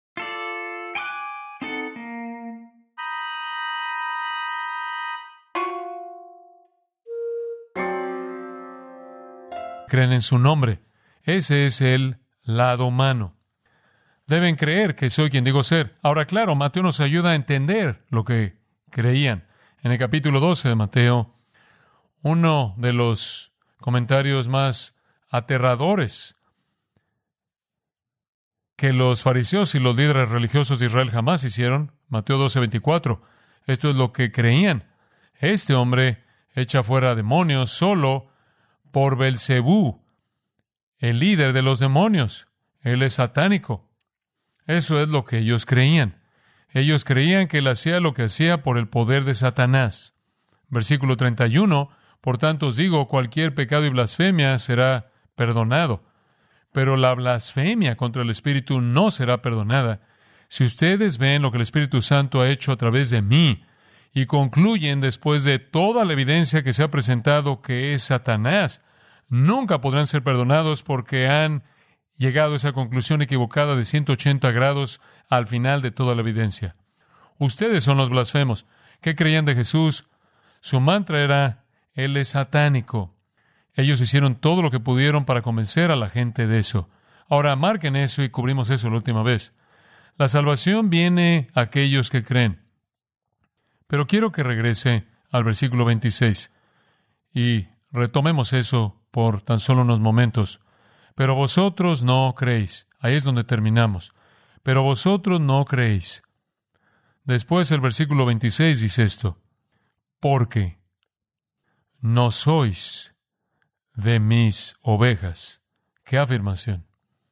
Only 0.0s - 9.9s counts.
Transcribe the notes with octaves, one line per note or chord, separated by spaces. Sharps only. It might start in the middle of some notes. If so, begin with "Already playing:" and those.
F4 A4 D5
G5 G#5 C6 D6 F#6
C4 D#4 A4 F#5
A#3
A#5 B5 D#6 G6
F4 F#4
A#4
F3 F#3 C4 D5 C7 C#7
E5 F5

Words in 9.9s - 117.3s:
creen en su nombre. Ese es el lado humano. Deben creer que soy quien digo ser. Ahora, claro, Mateo nos ayuda a entender lo que creían. En el capítulo 12 de Mateo, uno de los comentarios más aterradores que los fariseos y los líderes religiosos de Israel jamás hicieron, Mateo 12, 24. Esto es lo que creían. Este hombre echa fuera demonios solo por Belcebú, el líder de los demonios. Él es satánico. Eso es lo que ellos creían. Ellos creían que él hacía lo que hacía por el poder de Satanás. Versículo 31. Por tanto os digo, cualquier pecado y blasfemia será perdonado, pero la blasfemia contra el Espíritu no será perdonada. Si ustedes ven lo que el Espíritu Santo ha hecho a través de mí y concluyen después de toda la evidencia que se ha presentado que es Satanás, nunca podrán ser perdonados porque han llegado a esa conclusión equivocada de 180 grados al final de toda la evidencia. Ustedes son los blasfemos. ¿Qué creían de Jesús? Su mantra era, Él es satánico. Ellos hicieron todo lo que pudieron para convencer a la gente de eso. Ahora, marquen eso y cubrimos eso la última vez. La salvación viene a aquellos que creen. Pero quiero que regrese al versículo 26 y retomemos eso por tan solo unos momentos. Pero vosotros no creéis. Ahí es donde terminamos. Pero vosotros no creéis. Después el versículo 26 dice esto. Porque no sois de mis ovejas. ¿Qué afirmación?